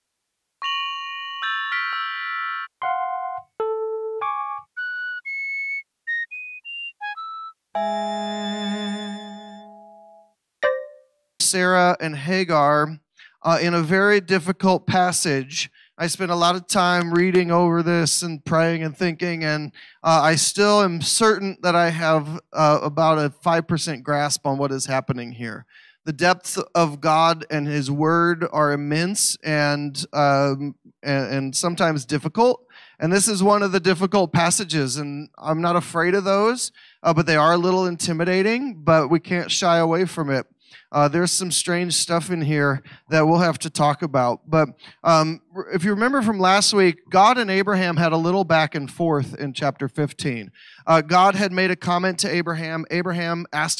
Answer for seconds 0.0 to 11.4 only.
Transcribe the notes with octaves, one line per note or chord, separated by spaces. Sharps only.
C#6 A#6 F7 F#7
E6 G6 A6
F6 B6 D7
E6
F5 F#5 C6
A4
G#5 C#6 D6
F#6
C#7
A#6
D#7
F7
G#5
E6
G#3 E5 G#5 A6
C5 D5 A#6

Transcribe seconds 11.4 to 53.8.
Sarah and Hagar uh, in a very difficult passage. I spent a lot of time reading over this and praying and thinking, and uh, I still am certain that I have uh, about a 5% grasp on what is happening here. The depths of God and His Word are immense and, um, and, and sometimes difficult. And this is one of the difficult passages, and I'm not afraid of those, uh, but they are a little intimidating, but we can't shy away from it. Uh, there's some strange stuff in here that we'll have to talk about. But um, if you remember from last week, God and Abraham had a little back and forth in chapter 15. Uh, God had made a comment to Abraham. Abraham asked